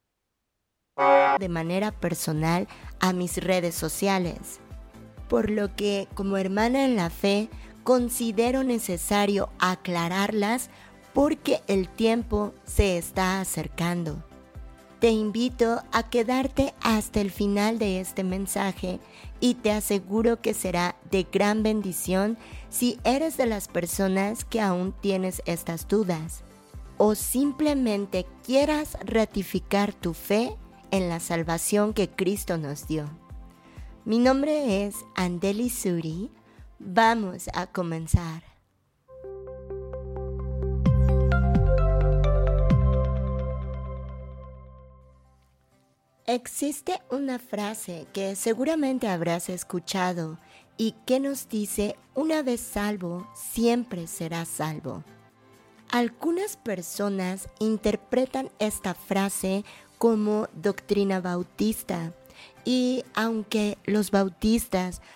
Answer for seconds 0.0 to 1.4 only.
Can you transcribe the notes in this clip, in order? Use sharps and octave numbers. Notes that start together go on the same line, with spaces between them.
C#3 C#4 G4 F#5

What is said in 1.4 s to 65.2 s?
de manera personal a mis redes sociales, por lo que como hermana en la fe considero necesario aclararlas porque el tiempo se está acercando. Te invito a quedarte hasta el final de este mensaje y te aseguro que será de gran bendición si eres de las personas que aún tienes estas dudas o simplemente quieras ratificar tu fe en la salvación que Cristo nos dio. Mi nombre es Andeli Suri. Vamos a comenzar. Existe una frase que seguramente habrás escuchado y que nos dice, una vez salvo, siempre serás salvo. Algunas personas interpretan esta frase como doctrina bautista y aunque los bautistas